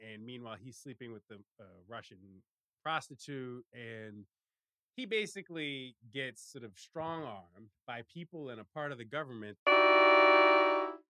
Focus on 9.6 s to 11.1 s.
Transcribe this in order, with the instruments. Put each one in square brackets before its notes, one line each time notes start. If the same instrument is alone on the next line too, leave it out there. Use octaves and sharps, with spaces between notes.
[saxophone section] D#4 E4 F#4 G4 D5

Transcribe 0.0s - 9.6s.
And meanwhile, he's sleeping with the uh, Russian prostitute, and he basically gets sort of strong armed by people in a part of the government